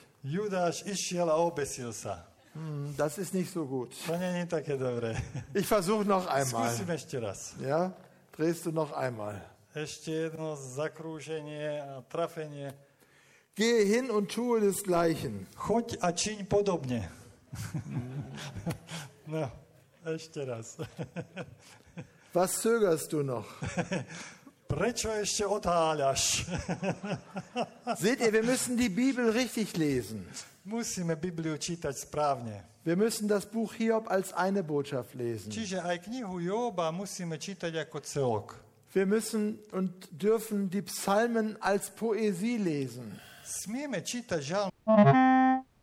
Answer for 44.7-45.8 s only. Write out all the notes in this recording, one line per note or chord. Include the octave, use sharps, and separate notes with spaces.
A3
G#3
C#3
C4